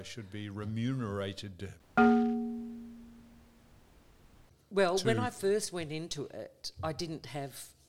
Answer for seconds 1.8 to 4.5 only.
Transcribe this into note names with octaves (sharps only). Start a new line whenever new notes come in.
A#3 G#4